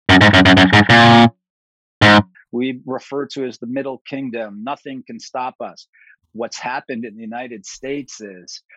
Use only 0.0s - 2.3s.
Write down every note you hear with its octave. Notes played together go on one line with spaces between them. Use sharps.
F#2
G#2
F#2
F#2
F#2
G#2
A#2
G#2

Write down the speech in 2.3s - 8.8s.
we refer to as the middle kingdom nothing can stop us. What's happened in the united states is